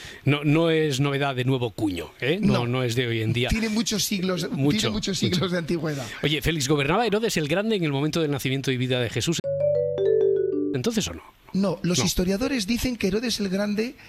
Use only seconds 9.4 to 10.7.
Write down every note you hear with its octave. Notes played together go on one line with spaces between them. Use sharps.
G2 D3 C#5
D5
B4
G4
A4
G4
F#4
D4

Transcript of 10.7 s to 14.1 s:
entonces o no? No, los historiadores dicen que Herodes el Grande